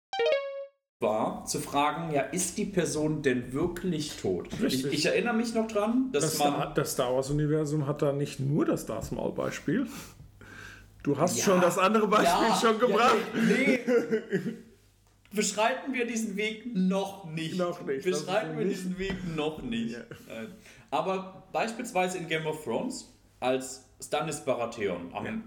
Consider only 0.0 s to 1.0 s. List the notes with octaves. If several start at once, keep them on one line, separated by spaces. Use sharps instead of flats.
G5
A#4
D#5
C#5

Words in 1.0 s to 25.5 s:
war, zu fragen, ja, ist die Person denn wirklich tot? Ich, ich erinnere mich noch dran, dass Das, man... Star, das Star Wars-Universum hat da nicht nur das Darth Maul-Beispiel. Du hast Ja. schon das andere Beispiel Ja, schon gebracht. Ja, nee. Beschreiten wir diesen Weg noch nicht. Noch nicht, Beschreiten wir nicht- diesen Weg noch nicht. Nein. Aber beispielsweise in Game of Thrones, als Stannis Baratheon am,